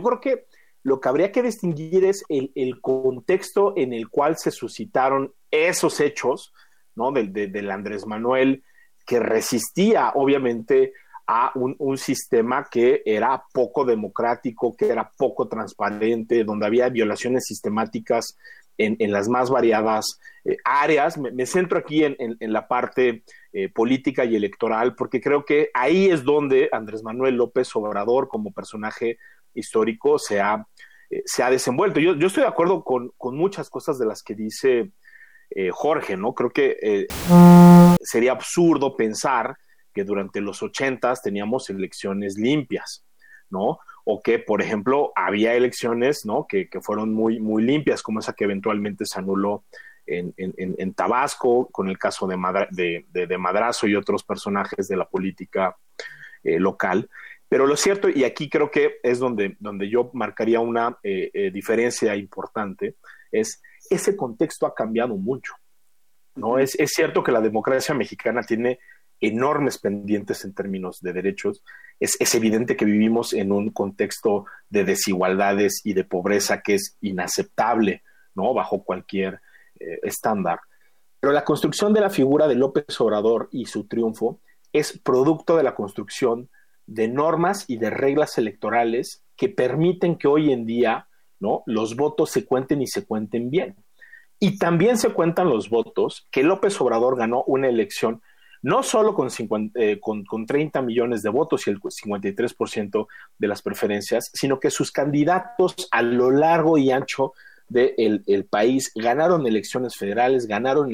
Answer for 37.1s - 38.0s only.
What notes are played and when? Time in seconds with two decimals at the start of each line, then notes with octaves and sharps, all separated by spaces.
37.26 F3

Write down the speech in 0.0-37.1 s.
creo que lo que habría que distinguir es el, el contexto en el cual se suscitaron esos hechos, ¿no? Del, del Andrés Manuel, que resistía, obviamente, a un, un, sistema que era poco democrático, que era poco transparente, donde había violaciones sistemáticas en, en las más variadas eh, áreas. Me, centro aquí en, en, la parte eh, política y electoral, porque creo que ahí es donde Andrés Manuel López Obrador, como personaje histórico, se ha, eh, se ha desenvuelto. Yo, yo, estoy de acuerdo con, con, muchas cosas de las que dice Jorge, ¿no? Creo que